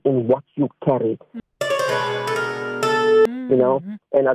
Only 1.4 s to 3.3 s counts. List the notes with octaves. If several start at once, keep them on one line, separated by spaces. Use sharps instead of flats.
D5
C#5
C5
B2 G#3 B3 D4 B4
A4
A#4
A4